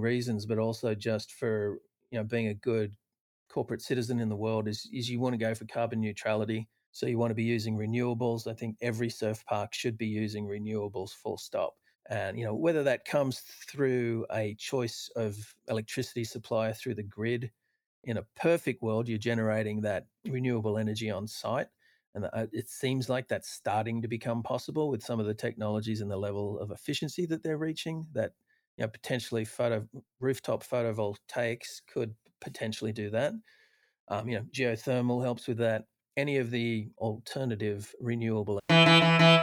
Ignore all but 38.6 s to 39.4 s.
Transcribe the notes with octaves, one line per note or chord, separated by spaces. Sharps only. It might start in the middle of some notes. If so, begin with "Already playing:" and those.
E3
E3
E3
E3